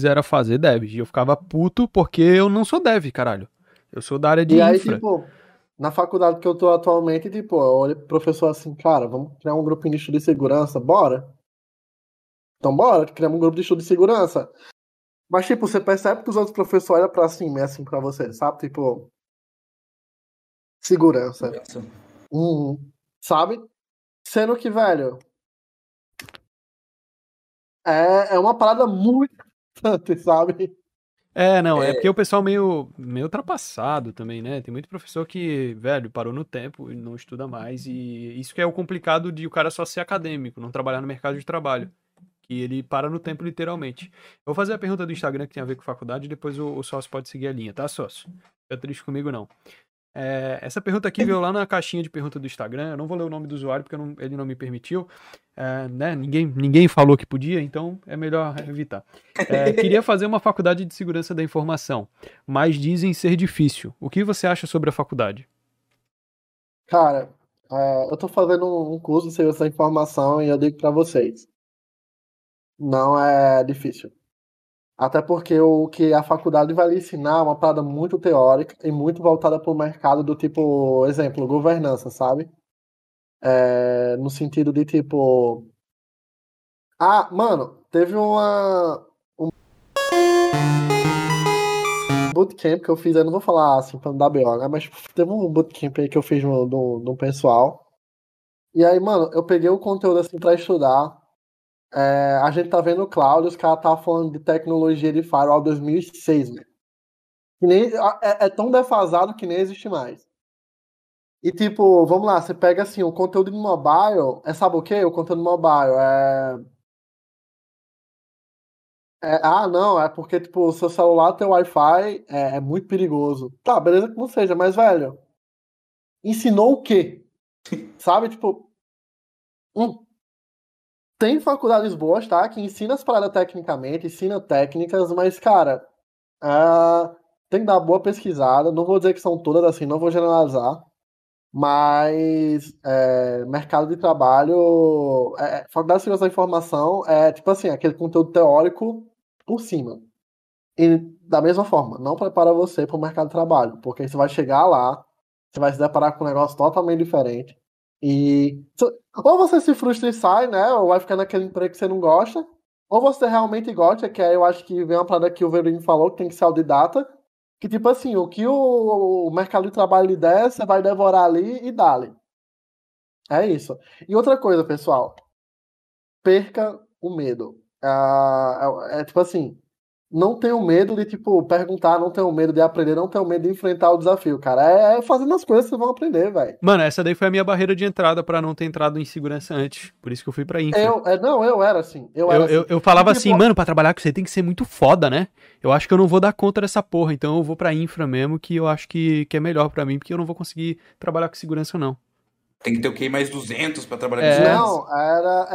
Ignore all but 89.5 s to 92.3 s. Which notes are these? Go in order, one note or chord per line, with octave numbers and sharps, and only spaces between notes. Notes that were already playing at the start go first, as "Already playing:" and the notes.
C#5
F4
D3
G#4
D#3
B5
G#4
D6
C#3